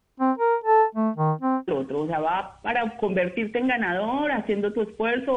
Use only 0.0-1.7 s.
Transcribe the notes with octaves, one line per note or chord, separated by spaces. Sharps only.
C4
A#4
A4
A3
D#3
C4